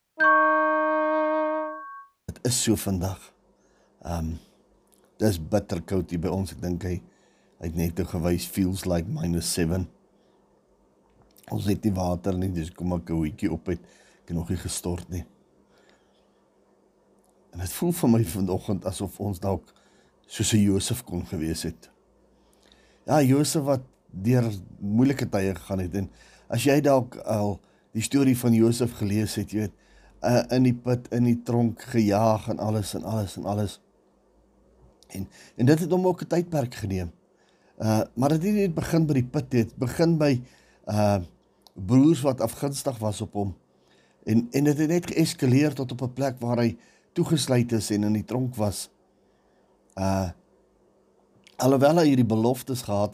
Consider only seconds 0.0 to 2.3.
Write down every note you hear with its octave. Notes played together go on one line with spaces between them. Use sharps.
D#4 C#6 G6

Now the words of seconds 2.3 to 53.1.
dit is so vandag. Um, dis bitter koud hier by ons. Ek dink hy hy het net gewys feels like -7. Ons het nie water nie, dis kom ek 'n hoetjie op het. Ek het nog nie gestort nie. En dit voel vir my vanoggend asof ons dalk soos 'n Josef kon gewees het. Ja, Josef wat deur moeilike tye gegaan het en as jy dalk al die storie van Josef gelees het, jy weet, uh, in die put, in die tronk gejaag en alles en alles en alles. En en dit het hom ook 'n tydperk geneem. Uh maar dit het nie begin by die put dit begin by uh broers wat afgunstig was op hom. En en dit het net geeskaleer tot op 'n plek waar hy toegesluit is en in die tronk was. Uh alhoewel hy hierdie beloftes gehad